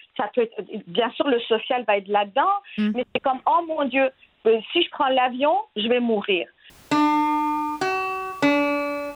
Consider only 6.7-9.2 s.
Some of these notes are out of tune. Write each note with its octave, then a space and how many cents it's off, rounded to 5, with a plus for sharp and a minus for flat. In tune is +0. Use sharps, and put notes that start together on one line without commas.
D4 +40
F#4 +40
D4 -30